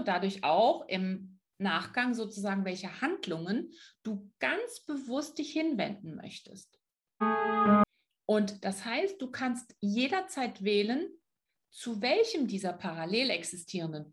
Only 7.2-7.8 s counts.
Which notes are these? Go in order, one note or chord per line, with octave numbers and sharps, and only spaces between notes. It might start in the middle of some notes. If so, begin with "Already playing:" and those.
Already playing: A3 G#4
G#3